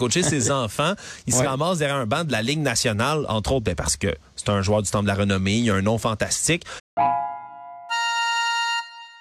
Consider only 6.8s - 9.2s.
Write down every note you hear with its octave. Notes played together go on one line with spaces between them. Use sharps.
F5 G#5 B5
A#5 F6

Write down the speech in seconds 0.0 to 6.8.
coaché ses enfants, il se ramasse derrière un banc de la Ligue nationale entre autres ben, parce que c'est un joueur du temps de la renommée, il a un nom fantastique,